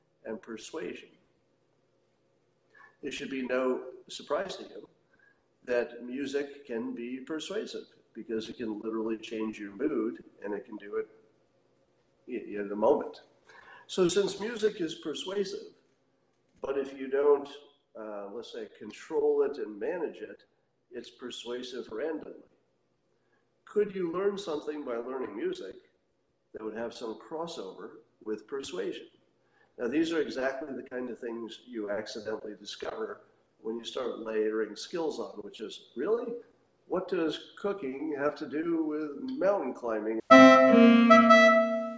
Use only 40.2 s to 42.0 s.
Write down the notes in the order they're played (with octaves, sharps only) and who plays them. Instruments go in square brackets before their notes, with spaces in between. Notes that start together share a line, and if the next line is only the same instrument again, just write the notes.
[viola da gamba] C4 [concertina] E5
[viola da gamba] A#3
[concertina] E5
E5